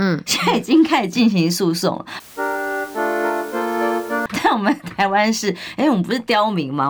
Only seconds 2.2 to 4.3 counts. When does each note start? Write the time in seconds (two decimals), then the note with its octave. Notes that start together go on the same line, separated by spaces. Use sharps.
2.37 D4 G4 A#4
2.94 A3 D4 F4 A4
3.23 A#4
3.52 A#3 F4 A4 C5
3.81 D5
4.09 A#3 D4 D5